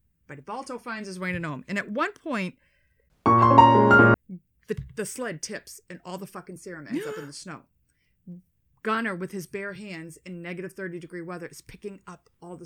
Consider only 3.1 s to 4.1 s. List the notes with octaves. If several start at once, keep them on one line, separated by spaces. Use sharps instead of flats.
A#2 C#6
C6
C#4
A#5
G#3
F6
A#2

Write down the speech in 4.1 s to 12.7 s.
the the sled tips and all the fucking serum ends up in the snow. Gunnar, with his bare hands in negative 30 degree weather, is picking up all the